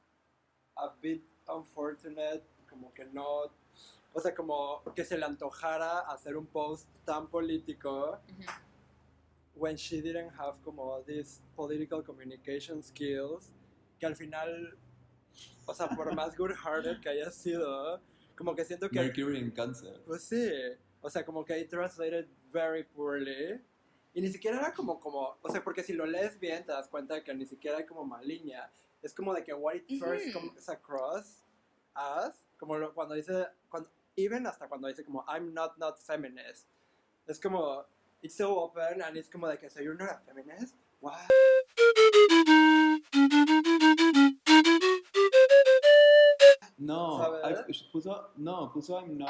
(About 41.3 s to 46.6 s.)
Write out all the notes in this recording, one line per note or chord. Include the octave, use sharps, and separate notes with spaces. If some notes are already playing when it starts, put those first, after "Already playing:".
Already playing: C5
A#4
A4
G#4
E4
D#4
C#4
D4
D#4
E4
D#4
E4
C#4
D#4
E4
F#4
G4
C5
C#5
C5
D5
C#5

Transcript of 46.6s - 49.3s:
No, ¿Sabes? I- puso, no, puso I'm not.